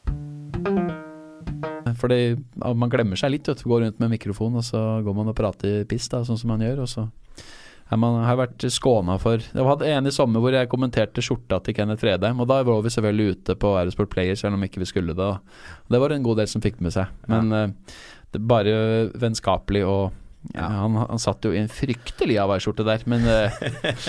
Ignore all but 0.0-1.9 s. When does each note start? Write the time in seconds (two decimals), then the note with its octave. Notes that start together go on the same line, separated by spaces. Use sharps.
0.07 D3
0.54 F3
0.65 G3
0.76 F3
0.88 D#3
1.47 D3
1.63 D#3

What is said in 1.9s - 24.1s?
Fordi man glemmer seg litt, vet. Går rundt med mikrofon, og så går man og prater piss, da, sånn som man gjør. Og så man, har vært skåna for Jeg hadde en i sommer hvor jeg kommenterte skjorta til Kenneth Fredheim, og da var vi selvfølgelig ute på Aerosport Player, selv om ikke vi skulle det. da. Det var en god del som fikk med seg, men eh, det bare vennskapelig og ja, han, han satt jo i en fryktelig Hawaii-skjorte der, men eh,